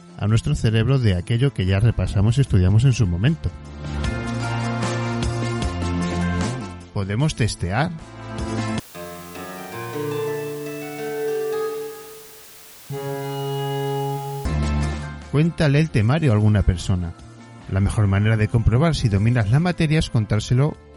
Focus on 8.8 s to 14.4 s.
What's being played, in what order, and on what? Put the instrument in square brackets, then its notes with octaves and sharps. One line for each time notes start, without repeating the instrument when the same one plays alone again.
[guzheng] F2
F#2
G5
A#2
D3
A5
E5
E5
F#5
A3
G4
G#4
[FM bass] C#3 [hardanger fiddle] G#4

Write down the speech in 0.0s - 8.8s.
a nuestro cerebro de aquello que ya repasamos y estudiamos en su momento. Podemos testear